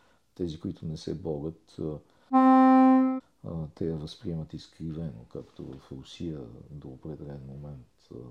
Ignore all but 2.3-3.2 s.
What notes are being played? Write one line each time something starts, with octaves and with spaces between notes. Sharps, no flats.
C4